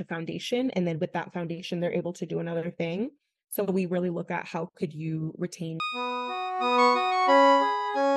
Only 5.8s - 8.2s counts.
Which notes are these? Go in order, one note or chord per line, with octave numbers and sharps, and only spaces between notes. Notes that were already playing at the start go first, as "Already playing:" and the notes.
Already playing: D#6
B3
F#4
B3 D#6
C#6
F#4 D#6
C#6
C#4 B5
G#4
C#4 G#5